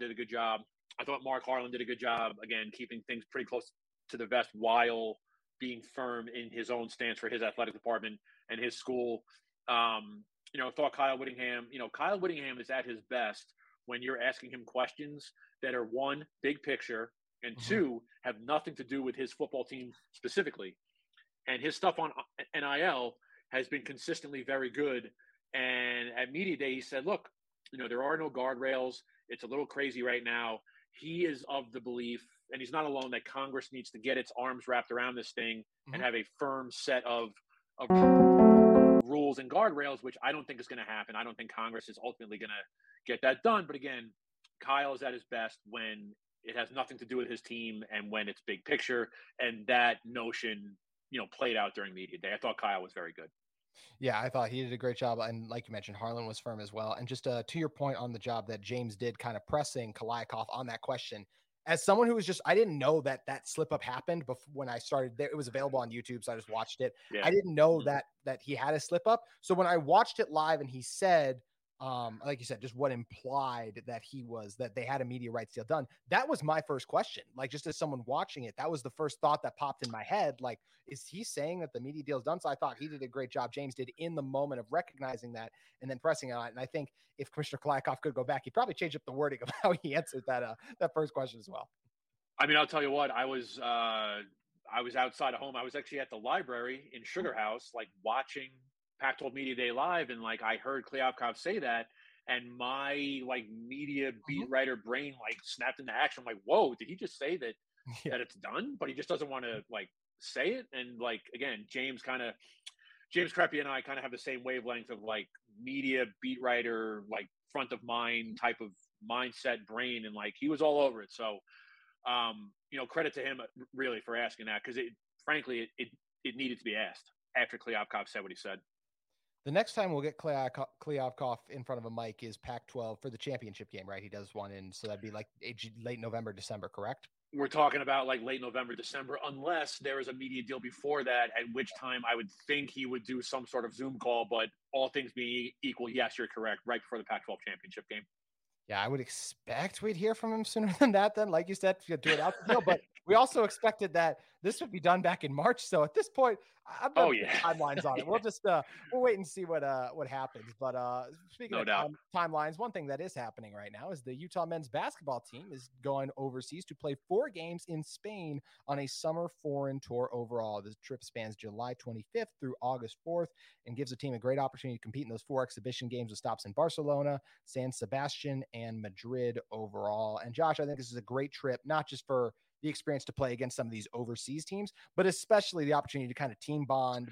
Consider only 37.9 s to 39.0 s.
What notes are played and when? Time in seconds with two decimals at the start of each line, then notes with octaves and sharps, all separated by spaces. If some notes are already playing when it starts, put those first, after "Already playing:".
Already playing: F#3
38.02 C4
38.20 F#3
38.39 A3
38.56 A3
38.75 C4